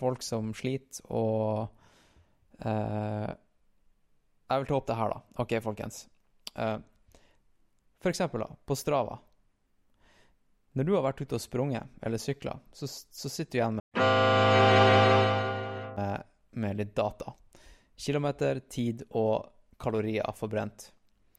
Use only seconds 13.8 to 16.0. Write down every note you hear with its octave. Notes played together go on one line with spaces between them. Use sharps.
G#2 C3 A#3 G4